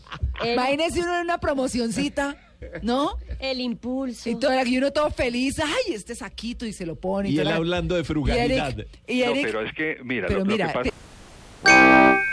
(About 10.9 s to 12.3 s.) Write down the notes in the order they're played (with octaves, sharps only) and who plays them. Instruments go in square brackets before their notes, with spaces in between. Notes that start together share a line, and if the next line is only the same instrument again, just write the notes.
[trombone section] C2 [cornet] G4 [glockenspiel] G6 C#7 D#7